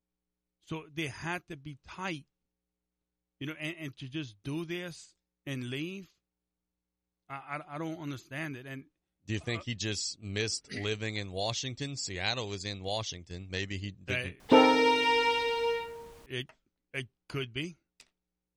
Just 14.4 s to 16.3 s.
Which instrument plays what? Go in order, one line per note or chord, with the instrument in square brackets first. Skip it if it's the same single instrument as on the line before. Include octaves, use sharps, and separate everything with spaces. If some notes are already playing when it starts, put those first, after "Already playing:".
[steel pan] C4 D#4 A4 [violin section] A#4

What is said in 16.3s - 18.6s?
it it could be.